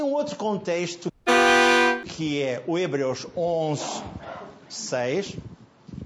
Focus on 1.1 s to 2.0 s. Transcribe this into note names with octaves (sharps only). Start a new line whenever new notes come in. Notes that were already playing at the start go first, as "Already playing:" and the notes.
B3 F4 G4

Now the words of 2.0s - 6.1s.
que é o Hebreus 11, 6,